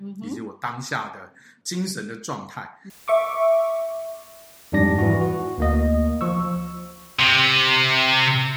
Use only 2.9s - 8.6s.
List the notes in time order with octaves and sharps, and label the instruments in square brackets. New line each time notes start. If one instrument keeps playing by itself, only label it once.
[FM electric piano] E5 C#6 D6
[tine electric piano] F2 G#2 G3 D4 D5 A#6
E3 E4 F#4
F#4
D2 A#3 D#5
F3 C#6 E6
[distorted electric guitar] C3